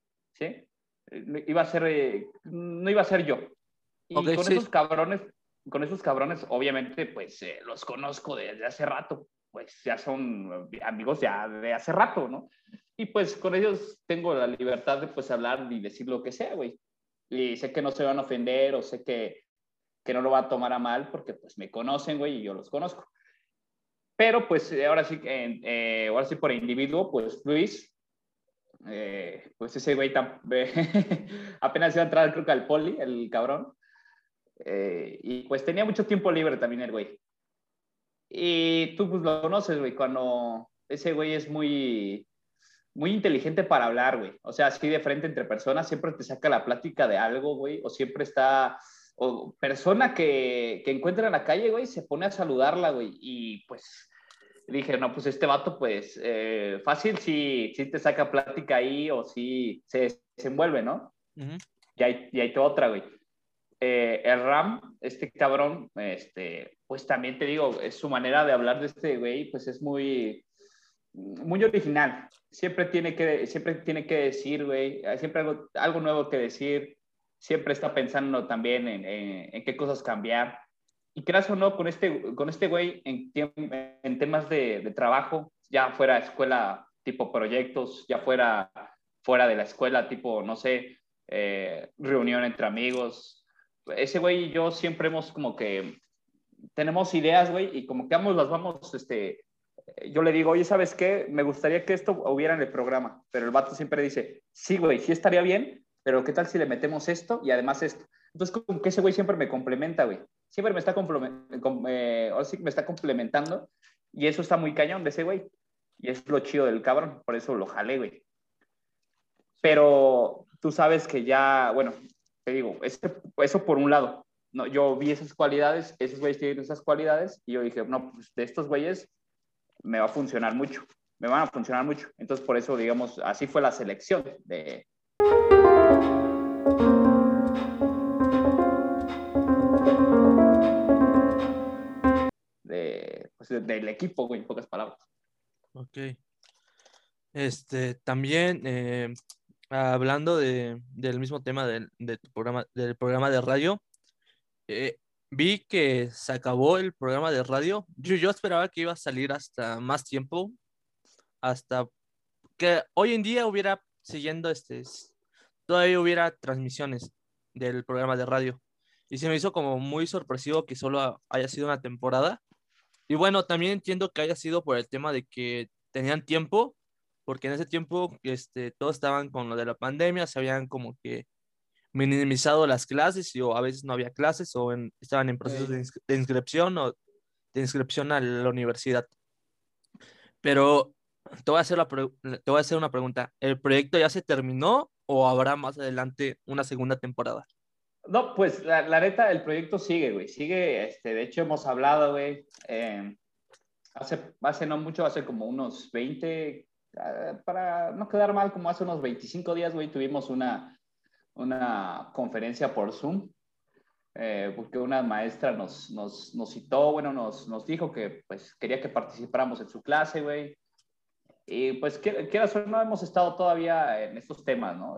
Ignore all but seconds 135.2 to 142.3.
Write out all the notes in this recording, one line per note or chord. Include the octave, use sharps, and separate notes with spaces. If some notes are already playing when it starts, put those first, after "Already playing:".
Already playing: G#4
A#4
G4
F4
E4
C#4
C#4
A#3
C4
C4
C#4
C4
C4
C#4
F4
C#4
C4
C4
C#4
C4
C#4
C4
A#3
C#4
E4
C#4
C4
C4
C4